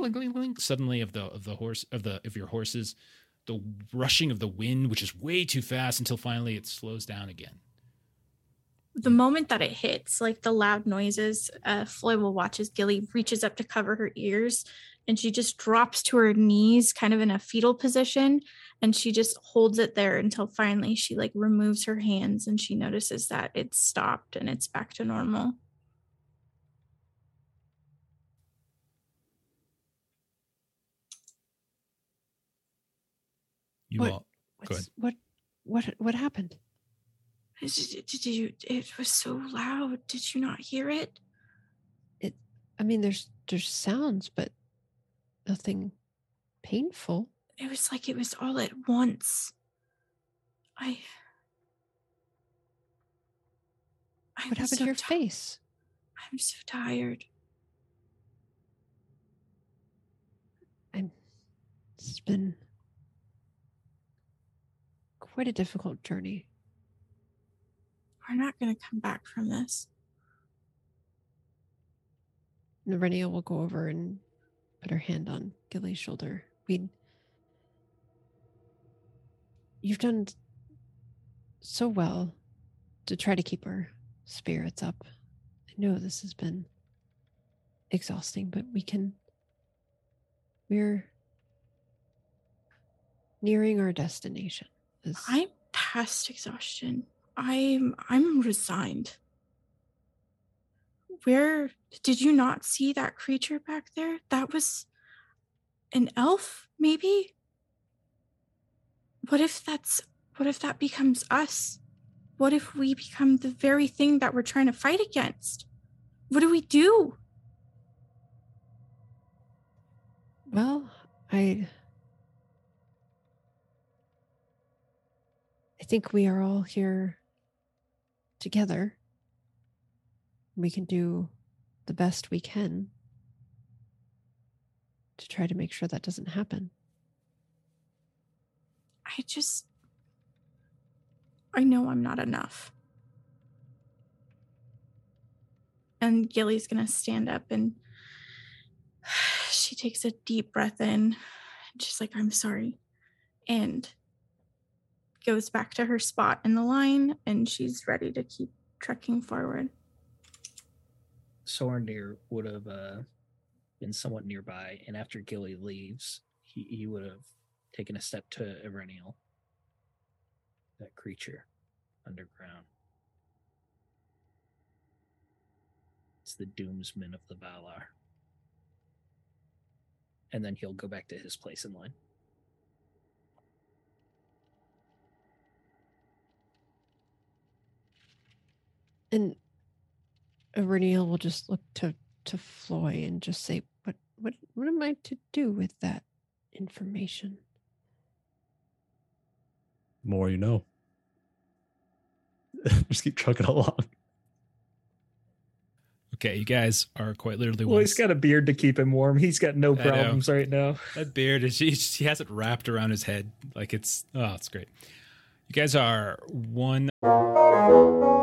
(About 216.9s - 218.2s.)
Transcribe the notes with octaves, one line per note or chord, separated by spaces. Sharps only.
A#2
A#2
D#4
G#3
E2
E2
C#4